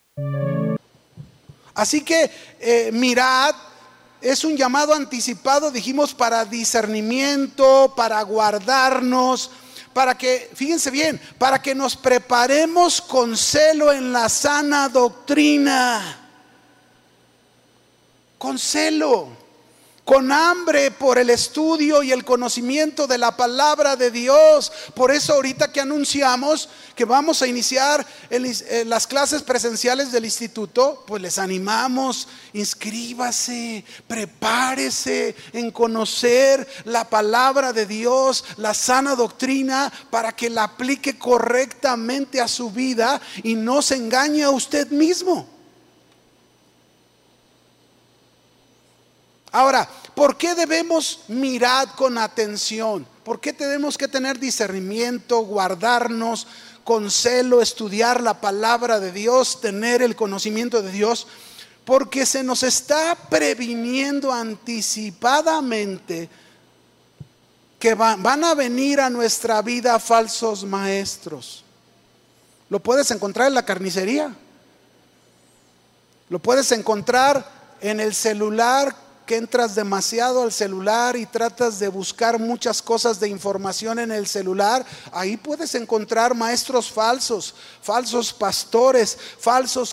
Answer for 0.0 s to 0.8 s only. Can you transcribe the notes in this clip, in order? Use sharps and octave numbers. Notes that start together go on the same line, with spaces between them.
C#3 D5
C#5
E3 A3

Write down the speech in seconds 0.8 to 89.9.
Así que eh, mirad, es un llamado anticipado, dijimos, para discernimiento, para guardarnos, para que, fíjense bien, para que nos preparemos con celo en la sana doctrina. Con celo con hambre por el estudio y el conocimiento de la palabra de Dios. Por eso ahorita que anunciamos que vamos a iniciar eh, las clases presenciales del instituto, pues les animamos, inscríbase, prepárese en conocer la palabra de Dios, la sana doctrina, para que la aplique correctamente a su vida y no se engañe a usted mismo. Ahora, ¿por qué debemos mirar con atención? ¿Por qué tenemos que tener discernimiento, guardarnos con celo, estudiar la palabra de Dios, tener el conocimiento de Dios? Porque se nos está previniendo anticipadamente que van a venir a nuestra vida falsos maestros. Lo puedes encontrar en la carnicería. Lo puedes encontrar en el celular que entras demasiado al celular y tratas de buscar muchas cosas de información en el celular, ahí puedes encontrar maestros falsos, falsos pastores, falsos